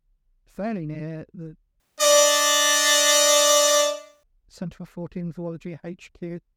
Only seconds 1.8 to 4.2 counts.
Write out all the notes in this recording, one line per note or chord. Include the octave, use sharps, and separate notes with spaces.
D4 D5 D#5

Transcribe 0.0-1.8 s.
fairly near the